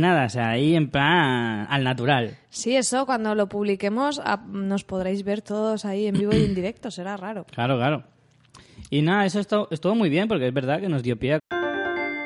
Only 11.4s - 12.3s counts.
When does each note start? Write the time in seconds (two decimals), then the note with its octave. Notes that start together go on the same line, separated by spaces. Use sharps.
11.51 F4 G6
11.62 D4
11.74 G4 G6
11.85 F4
11.96 D4 C7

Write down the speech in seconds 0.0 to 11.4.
nada. O sea, ahí en plan al natural. Sí, eso cuando lo publiquemos ah, nos podréis ver todos ahí en vivo y en directo, será raro. Claro, claro. Y nada, eso estuvo, estuvo muy bien porque es verdad que nos dio pie a